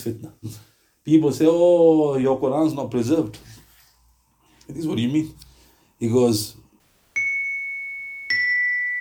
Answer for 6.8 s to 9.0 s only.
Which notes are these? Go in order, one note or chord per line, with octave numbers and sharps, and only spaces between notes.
C#7
B6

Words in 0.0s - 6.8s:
fitna. People say, oh, your Quran's not preserved. This is what do you mean? He goes,